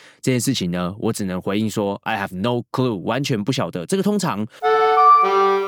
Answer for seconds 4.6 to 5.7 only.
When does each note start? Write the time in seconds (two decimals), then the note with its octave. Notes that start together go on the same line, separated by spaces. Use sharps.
4.63 A4 F#5
4.97 D6
5.23 G3